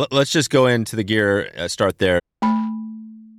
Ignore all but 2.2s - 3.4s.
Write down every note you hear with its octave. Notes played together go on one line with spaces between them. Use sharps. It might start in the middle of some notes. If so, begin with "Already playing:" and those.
A3 B5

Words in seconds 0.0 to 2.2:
let- let's just go into the gear. Uh, start there